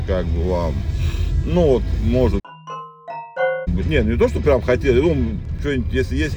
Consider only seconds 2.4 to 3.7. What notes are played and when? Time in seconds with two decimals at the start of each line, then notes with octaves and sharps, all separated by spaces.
2.45 B5
2.67 A#4 C6
3.08 F5 A#5
3.36 C5 C#5 F#5 B5 C#6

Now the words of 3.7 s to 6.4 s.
быть. Нет, не то, что прям хотел. Ну, если есть